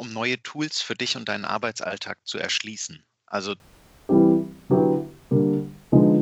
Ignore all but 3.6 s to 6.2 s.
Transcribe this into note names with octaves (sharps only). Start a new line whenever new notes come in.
E3 G3 C4 E4 G4
D3 F#3 B3 E4 G4
D3 G3 A#3
D3 F3 G#3 B3 D#4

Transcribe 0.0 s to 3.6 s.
um neue Tools für dich und deinen Arbeitsalltag zu erschließen? Also